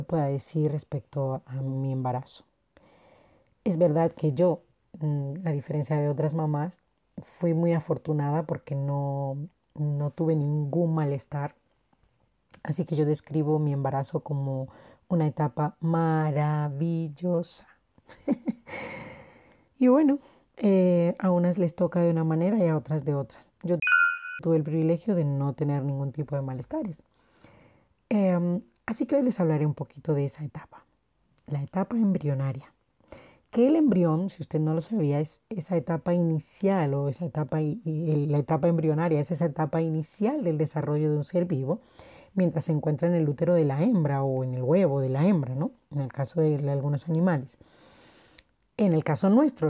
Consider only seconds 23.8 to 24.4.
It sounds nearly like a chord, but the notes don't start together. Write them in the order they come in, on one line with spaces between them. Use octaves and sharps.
D#7 F#6 F6